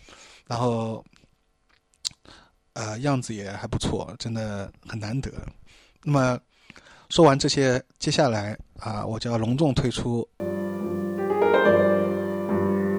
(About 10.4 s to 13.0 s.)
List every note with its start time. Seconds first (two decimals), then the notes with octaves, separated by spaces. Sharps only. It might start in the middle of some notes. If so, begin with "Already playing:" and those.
Already playing: G2 F3 D5
10.81 G2 F3
11.18 G4
11.30 G#4
11.42 A#4
11.54 C5
11.65 G2 F3 D5
12.49 G2 F3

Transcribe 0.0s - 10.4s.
然后呃样子也还不错，真的很难得。那么说完这些，接下来啊，我就要隆重推出。